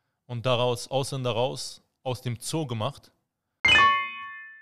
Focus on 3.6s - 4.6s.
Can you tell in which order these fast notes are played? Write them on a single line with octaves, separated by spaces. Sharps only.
C7 F#7 D#7 A6 C#6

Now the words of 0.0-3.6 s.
und daraus Ausländer raus aus dem Zoo gemacht.